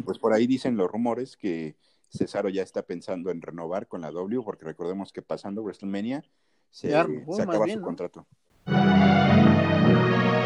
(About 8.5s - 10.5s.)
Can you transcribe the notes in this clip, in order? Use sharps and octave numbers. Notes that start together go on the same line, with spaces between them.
F#2 C#3 E3 G3 F#5
F5
G2 E3 A3 D#5
B2 F#3 A#3
C#5